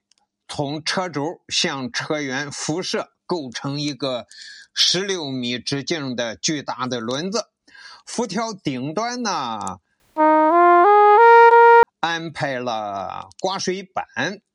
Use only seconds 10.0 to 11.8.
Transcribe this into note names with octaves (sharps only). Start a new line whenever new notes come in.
D#4
F4
G#4
A#4
A#4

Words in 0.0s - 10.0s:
从车轴向车辕辐射，构成一个十六米直径的巨大的轮子。辐条顶端呢？